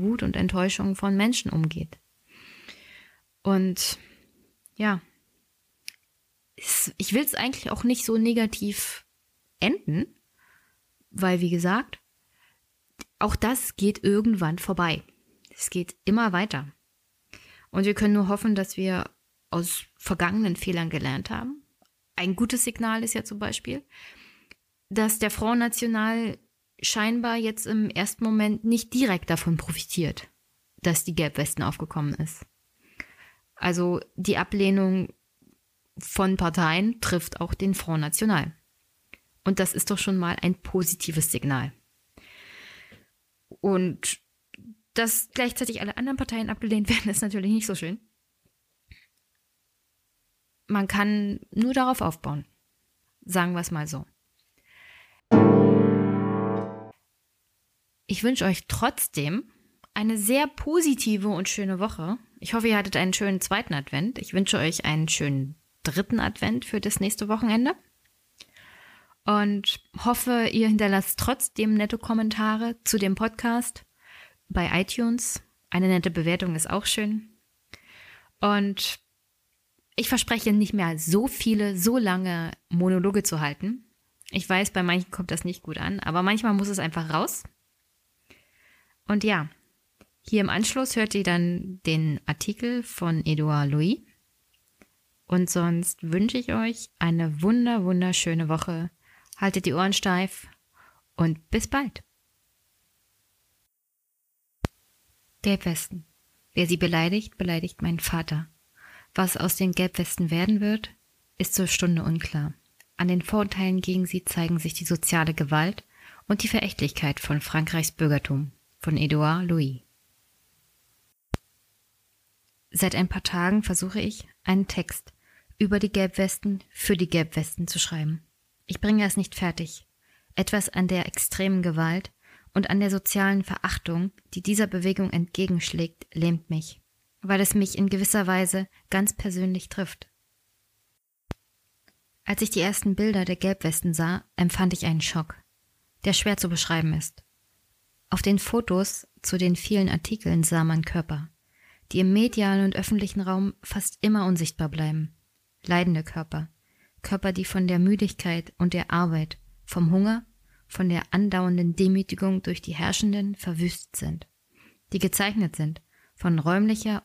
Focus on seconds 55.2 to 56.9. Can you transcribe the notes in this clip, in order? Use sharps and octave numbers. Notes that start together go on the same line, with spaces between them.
A2 D3 G3 A3 A#3